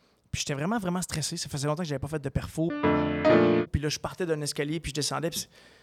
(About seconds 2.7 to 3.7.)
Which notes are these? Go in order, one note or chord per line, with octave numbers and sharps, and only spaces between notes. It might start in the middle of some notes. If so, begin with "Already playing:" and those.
Already playing: D4
F2 D3 A3
D#4
A#2 F3 A3 D4